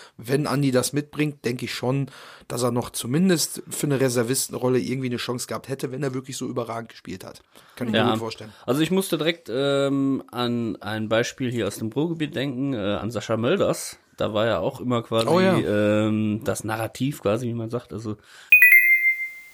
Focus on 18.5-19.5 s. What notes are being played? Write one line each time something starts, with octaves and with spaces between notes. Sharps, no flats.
D#7
B6
C7